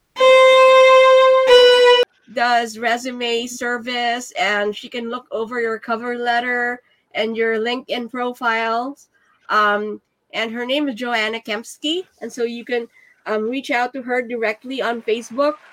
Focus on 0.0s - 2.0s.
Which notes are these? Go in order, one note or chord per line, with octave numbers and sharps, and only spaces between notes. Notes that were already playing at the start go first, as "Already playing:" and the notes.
C5
B4